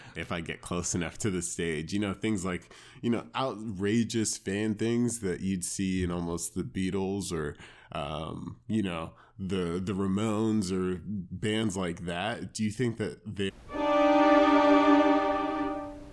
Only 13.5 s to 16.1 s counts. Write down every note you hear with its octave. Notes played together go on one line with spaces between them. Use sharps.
D4 D#4 G4 D5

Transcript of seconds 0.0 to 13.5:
if I get close enough to the stage. You know, things like, you know, outrageous fan things that you'd see in almost the Beatles or, um, you know, the the Ramones or bands like that. Do you think that they